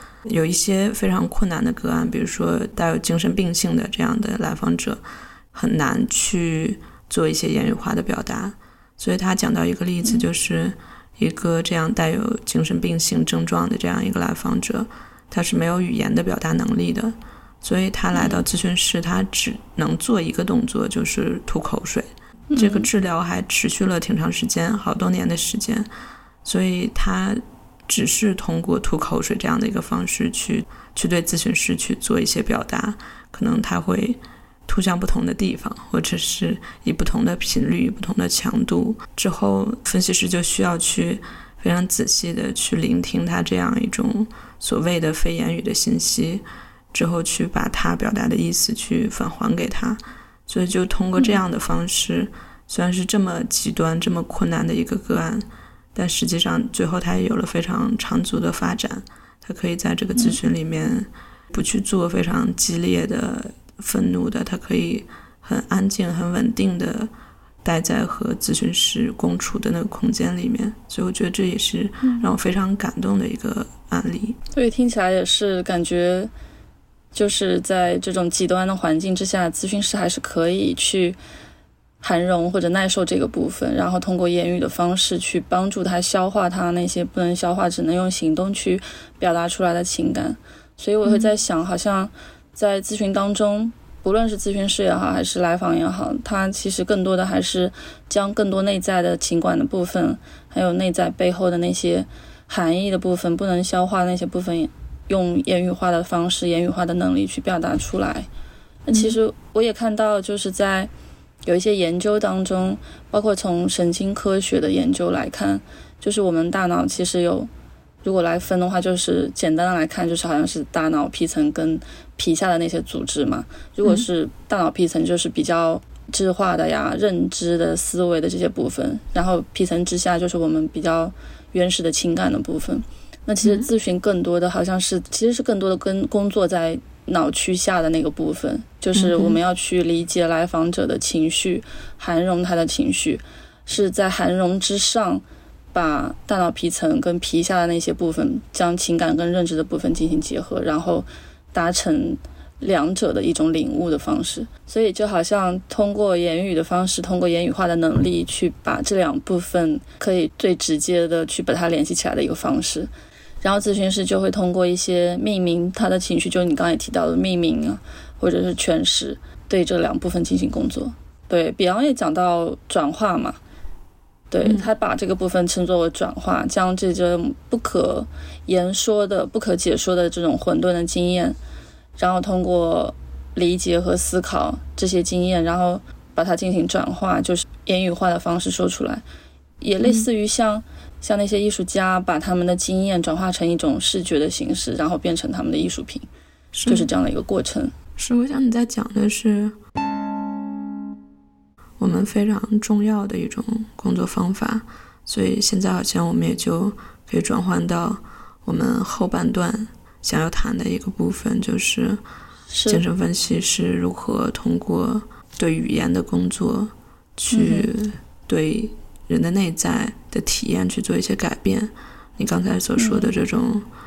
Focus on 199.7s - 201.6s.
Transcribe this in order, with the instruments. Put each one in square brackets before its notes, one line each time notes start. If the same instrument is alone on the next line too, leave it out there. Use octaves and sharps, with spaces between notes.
[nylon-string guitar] G#3 C#4 A5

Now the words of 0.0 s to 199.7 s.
有一些非常困难的个案，比如说带有精神病性的这样的来访者，很难去做一些言语化的表达，所以他讲到一个例子，就是一个这样带有精神病性症状的这样一个来访者，他是没有语言的表达能力的。所以他来到咨询室，他只能做一个动作，就是吐口水。这个治疗还持续了挺长时间，好多年的时间。所以他只是通过吐口水这样的一个方式去去对咨询师去做一些表达，可能他会吐向不同的地方，或者是以不同的频率、不同的强度。之后，分析师就需要去非常仔细的去聆听他这样一种所谓的非言语的信息。之后去把他表达的意思去返还给他，所以就通过这样的方式，虽然是这么极端、这么困难的一个个案，但实际上最后他也有了非常长足的发展。他可以在这个咨询里面不去做非常激烈的、愤怒的，他可以很安静、很稳定的待在和咨询师共处的那个空间里面。所以我觉得这也是让我非常感动的一个案例。对，听起来也是感觉。就是在这种极端的环境之下，咨询师还是可以去涵容或者耐受这个部分，然后通过言语的方式去帮助他消化他那些不能消化、只能用行动去表达出来的情感。所以我会在想，好像在咨询当中，不论是咨询师也好，还是来访也好，他其实更多的还是将更多内在的情感的部分，还有内在背后的那些含义的部分，不能消化那些部分。用言语化的方式、言语化的能力去表达出来。那其实我也看到，就是在有一些研究当中，包括从神经科学的研究来看，就是我们大脑其实有，如果来分的话，就是简单的来看，就是好像是大脑皮层跟皮下的那些组织嘛。如果是大脑皮层，就是比较智化的呀、认知的思维的这些部分，然后皮层之下就是我们比较原始的情感的部分。那其实咨询更多的好像是，其实是更多的跟工作在脑区下的那个部分，就是我们要去理解来访者的情绪，涵容他的情绪，是在涵容之上，把大脑皮层跟皮下的那些部分，将情感跟认知的部分进行结合，然后达成两者的一种领悟的方式。所以就好像通过言语的方式，通过言语化的能力，去把这两部分可以最直接的去把它联系起来的一个方式。然后咨询师就会通过一些命名他的情绪，就是你刚才提到的命名啊，或者是诠释，对这两部分进行工作。对，比昂也讲到转化嘛，对他把这个部分称作为转化，将这种不可言说的、不可解说的这种混沌的经验，然后通过理解和思考这些经验，然后把它进行转化，就是言语化的方式说出来，也类似于像。像那些艺术家把他们的经验转化成一种视觉的形式，然后变成他们的艺术品，就是这样的一个过程。是，我想你在讲的是